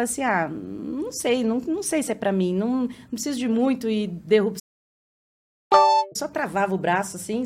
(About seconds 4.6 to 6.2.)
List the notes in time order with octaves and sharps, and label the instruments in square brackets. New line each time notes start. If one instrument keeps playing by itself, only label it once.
[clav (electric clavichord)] G4 D5 [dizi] A5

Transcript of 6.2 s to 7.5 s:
só travava o braço assim,